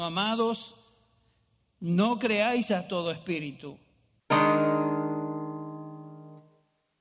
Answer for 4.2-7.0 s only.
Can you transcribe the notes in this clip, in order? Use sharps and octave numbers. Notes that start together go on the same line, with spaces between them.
D#3 G#3 D4 A#4